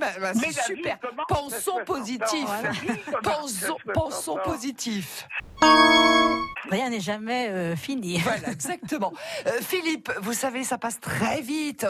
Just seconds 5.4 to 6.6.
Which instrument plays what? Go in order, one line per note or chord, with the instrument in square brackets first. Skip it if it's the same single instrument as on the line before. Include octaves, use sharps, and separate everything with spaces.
[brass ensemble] A#3 E4 [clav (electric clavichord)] D#4 [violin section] C#6 [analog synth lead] G#6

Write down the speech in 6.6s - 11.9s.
Rien n'est jamais euh, fini. Voilà, exactement. Euh, Philippe, vous savez, ça passe très vite.